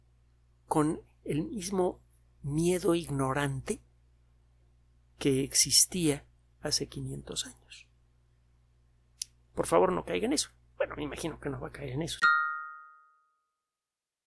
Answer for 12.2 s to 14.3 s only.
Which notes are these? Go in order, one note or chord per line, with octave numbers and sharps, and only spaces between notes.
D#6 F6 F#6 A#6